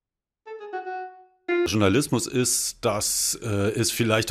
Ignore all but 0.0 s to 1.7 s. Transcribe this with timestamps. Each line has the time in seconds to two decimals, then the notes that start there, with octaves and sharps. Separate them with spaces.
0.47 A4
0.60 G#4
0.73 F#4
0.86 F#4
1.49 F4